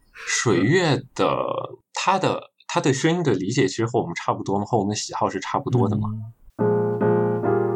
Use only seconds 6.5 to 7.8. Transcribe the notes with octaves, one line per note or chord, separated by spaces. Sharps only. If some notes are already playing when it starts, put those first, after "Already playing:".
A#2 F3 G#3
A#2 F3 G#3
A#2 G3 A#3 F4 G#4